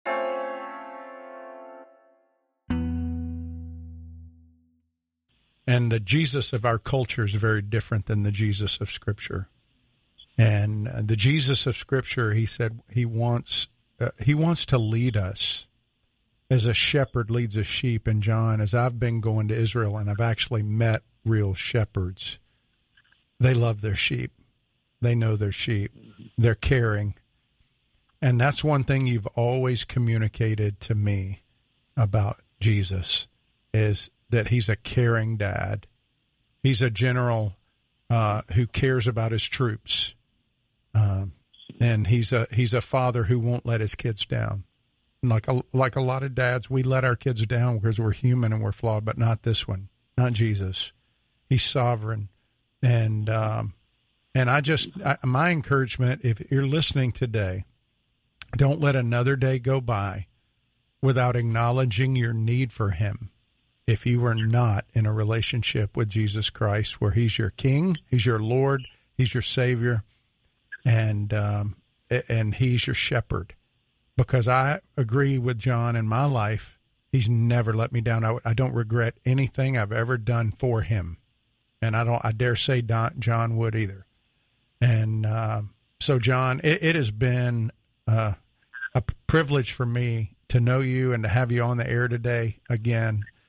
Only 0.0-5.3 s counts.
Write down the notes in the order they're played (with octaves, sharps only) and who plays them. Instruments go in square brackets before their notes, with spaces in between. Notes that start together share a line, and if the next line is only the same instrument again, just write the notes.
[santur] A3 C4 C#4 F4
[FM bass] E2 [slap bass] B3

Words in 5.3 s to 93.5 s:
and the Jesus of our culture is very different than the Jesus of Scripture. And the Jesus of Scripture, he said, he wants uh, he wants to lead us as a shepherd leads a sheep. And John, as I've been going to Israel and I've actually met real shepherds, they love their sheep. They know their sheep. They're caring. And that's one thing you've always communicated to me about Jesus is that he's a caring dad. He's a general uh, who cares about his troops, um, and he's a he's a father who won't let his kids down. Like a, like a lot of dads, we let our kids down because we're human and we're flawed, but not this one, not Jesus. He's sovereign, and um, and I just I, my encouragement, if you're listening today, don't let another day go by without acknowledging your need for Him. If you are not in a relationship with Jesus Christ, where He's your King, He's your Lord, He's your Savior, and um, and He's your Shepherd, because I agree with John in my life. He's never let me down. I, I don't regret anything I've ever done for Him, and I don't. I dare say Don, John would either. And uh, so, John, it, it has been uh, a privilege for me to know you and to have you on the air today again.